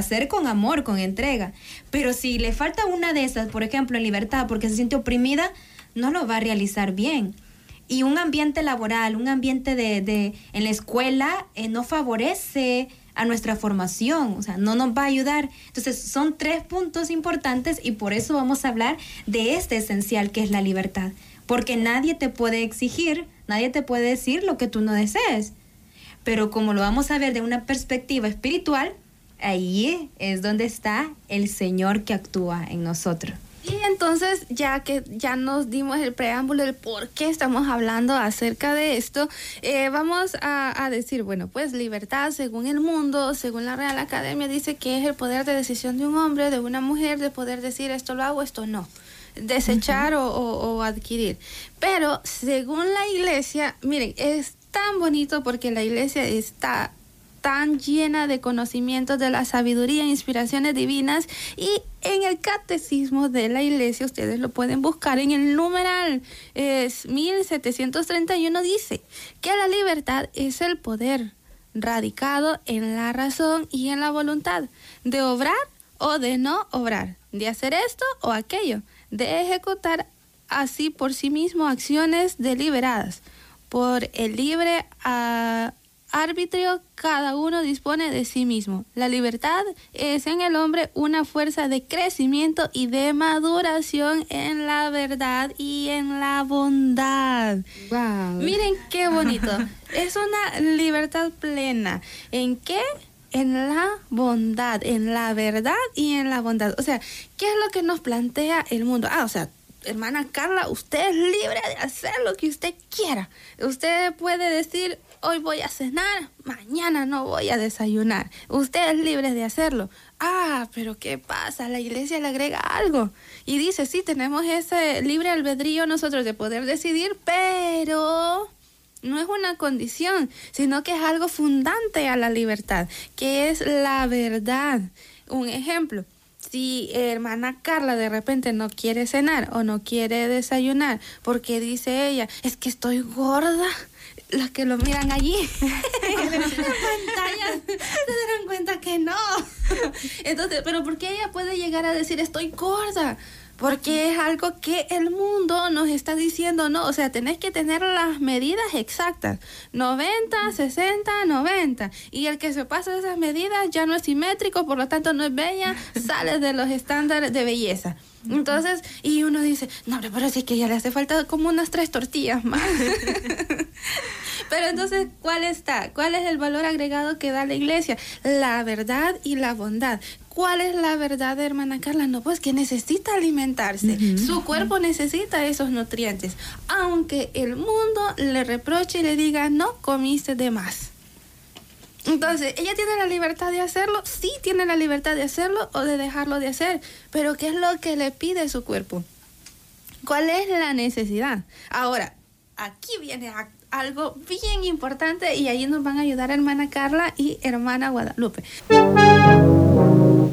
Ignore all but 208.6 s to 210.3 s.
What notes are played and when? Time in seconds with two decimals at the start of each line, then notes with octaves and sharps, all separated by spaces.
208.69 G2 D3 G3 A4 A5
208.95 G#4 G#5
209.21 F#2 C#3 E3 G#3
209.72 C3 D#3 F#3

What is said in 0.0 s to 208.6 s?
a hacer con amor, con entrega. Pero si le falta una de esas, por ejemplo, en libertad, porque se siente oprimida, no lo va a realizar bien. Y un ambiente laboral, un ambiente de, de en la escuela eh, no favorece a nuestra formación, o sea, no nos va a ayudar. Entonces, son tres puntos importantes y por eso vamos a hablar de este esencial que es la libertad. Porque nadie te puede exigir, nadie te puede decir lo que tú no desees. Pero como lo vamos a ver de una perspectiva espiritual, ahí es donde está el Señor que actúa en nosotros. Y entonces, ya que ya nos dimos el preámbulo del por qué estamos hablando acerca de esto, eh, vamos a, a, decir, bueno, pues libertad según el mundo, según la Real Academia, dice que es el poder de decisión de un hombre, de una mujer, de poder decir esto lo hago, esto no desechar uh -huh. o, o, o adquirir. Pero según la iglesia, miren, es tan bonito porque la iglesia está tan llena de conocimientos de la sabiduría e inspiraciones divinas. Y en el catecismo de la iglesia ustedes lo pueden buscar en el numeral es 1731 dice que la libertad es el poder radicado en la razón y en la voluntad de obrar o de no obrar, de hacer esto o aquello, de ejecutar así por sí mismo acciones deliberadas por el libre uh, arbitrio cada uno dispone de sí mismo. La libertad es en el hombre una fuerza de crecimiento y de maduración en la verdad y en la bondad. Wow. Miren qué bonito. es una libertad plena. ¿En qué? En la bondad, en la verdad y en la bondad. O sea, ¿qué es lo que nos plantea el mundo? Ah, o sea, hermana Carla, usted es libre de hacer lo que usted quiera. Usted puede decir, hoy voy a cenar, mañana no voy a desayunar. Usted es libre de hacerlo. Ah, pero ¿qué pasa? La iglesia le agrega algo. Y dice, sí, tenemos ese libre albedrío nosotros de poder decidir, pero no es una condición, sino que es algo fundante a la libertad, que es la verdad. Un ejemplo, si hermana Carla de repente no quiere cenar o no quiere desayunar porque dice ella, es que estoy gorda, las que lo miran allí en la pantalla se darán cuenta que no. Entonces, pero ¿por qué ella puede llegar a decir estoy gorda? Porque es algo que el mundo nos está diciendo, no, o sea, tenés que tener las medidas exactas, 90, 60, 90. Y el que se pasa de esas medidas ya no es simétrico, por lo tanto no es bella, sale de los estándares de belleza. Entonces, y uno dice, no, pero sí que ya le hace falta como unas tres tortillas más. pero entonces, ¿cuál está? ¿Cuál es el valor agregado que da la iglesia? La verdad y la bondad. ¿Cuál es la verdad, hermana Carla? No, pues que necesita alimentarse. Uh -huh. Su cuerpo necesita esos nutrientes. Aunque el mundo le reproche y le diga, no comiste de más. Entonces, ¿ella tiene la libertad de hacerlo? Sí, tiene la libertad de hacerlo o de dejarlo de hacer. Pero ¿qué es lo que le pide su cuerpo? ¿Cuál es la necesidad? Ahora, aquí viene algo bien importante y ahí nos van a ayudar hermana Carla y hermana Guadalupe.